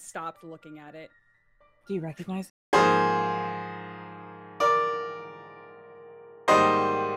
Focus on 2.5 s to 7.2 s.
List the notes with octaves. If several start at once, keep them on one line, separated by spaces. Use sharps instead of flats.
G#2 F3 A#3 G#4 C5
A#4 D5
G#2 D#3 G3 A#3 C5 D#5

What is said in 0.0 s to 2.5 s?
stopped looking at it. Do you recognize